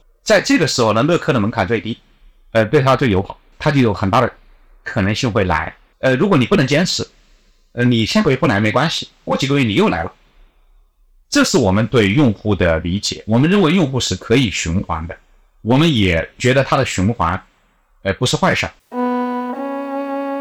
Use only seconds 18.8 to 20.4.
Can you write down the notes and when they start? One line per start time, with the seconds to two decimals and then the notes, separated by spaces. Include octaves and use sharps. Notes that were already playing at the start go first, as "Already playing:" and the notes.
18.94 B3
19.56 C#4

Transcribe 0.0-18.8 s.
在这个时候呢，乐客的门槛最低，呃，对他最友好，他就有很大的可能性会来。呃，如果你不能坚持，呃，你下个月不来没关系，过几个月你又来了。这是我们对用户的理解，我们认为用户是可以循环的，我们也觉得它的循环，呃，不是坏事。